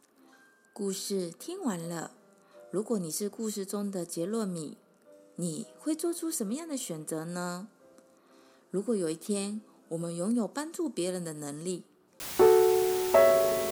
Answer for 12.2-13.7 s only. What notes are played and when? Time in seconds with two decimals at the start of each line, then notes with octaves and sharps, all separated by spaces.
12.39 F#4 A4
13.14 C#5 E5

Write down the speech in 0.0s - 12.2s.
故事听完了。如果你是故事中的杰洛米，你会做出什么样的选择呢？如果有一天我们拥有帮助别人的能力，